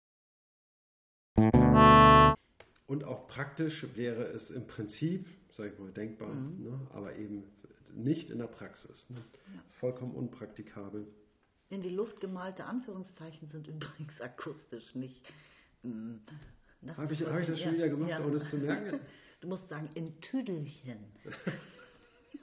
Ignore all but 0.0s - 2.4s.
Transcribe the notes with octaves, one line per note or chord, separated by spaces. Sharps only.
A2
D2 B2
A3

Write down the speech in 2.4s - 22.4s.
und auch praktisch wäre es im Prinzip sage ich mal, denkbar, mhm. ne? aber eben nicht in der Praxis. Ne? Ja. Vollkommen unpraktikabel. In die Luft gemalte Anführungszeichen sind übrigens akustisch nicht. Hm, Habe ich, hab ich das schon wieder gemacht, ja. ohne es zu merken? Du musst sagen, in Tüdelchen.